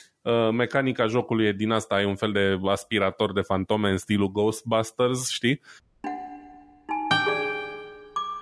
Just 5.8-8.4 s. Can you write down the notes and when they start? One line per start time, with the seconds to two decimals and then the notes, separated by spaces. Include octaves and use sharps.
6.04 D4 F#5
6.89 D#4 G#5
7.11 D4 G5 D6
7.26 G#4 D5
8.16 D6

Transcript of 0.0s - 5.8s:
Uh, mecanica jocului e din asta, ai un fel de aspirator de fantome în stilul Ghostbusters, știi?